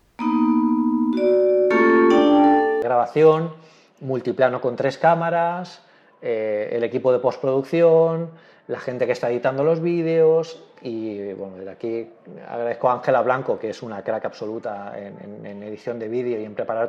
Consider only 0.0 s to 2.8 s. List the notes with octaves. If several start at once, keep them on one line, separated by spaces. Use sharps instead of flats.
A#3 B3 D#4
F#4 D5
A3 A#3 C#4 F4 G4 A4
D4 D5 G5 A5
A4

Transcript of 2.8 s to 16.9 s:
grabación, multiplano con tres cámaras, eh, el equipo de postproducción, la gente que está editando los vídeos y bueno, desde aquí agradezco a Ángela Blanco, que es una crack absoluta en, edición de vídeo y en preparar